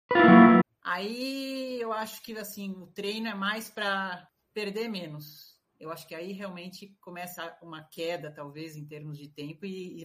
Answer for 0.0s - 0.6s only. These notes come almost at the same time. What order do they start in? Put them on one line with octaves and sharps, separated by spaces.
B4 F4 E4 A#3 F#3